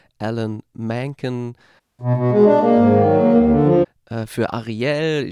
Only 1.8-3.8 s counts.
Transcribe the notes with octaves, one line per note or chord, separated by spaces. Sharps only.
B2
B2
G#3
D4
A#3
G#2
D#3
F#3
A#3
D#2
D3
F3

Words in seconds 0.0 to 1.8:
Alan Menken